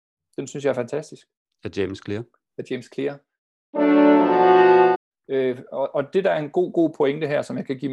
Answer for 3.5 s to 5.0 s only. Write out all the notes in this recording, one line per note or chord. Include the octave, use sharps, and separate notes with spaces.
F#3 A3 D4
B2 F3 F#4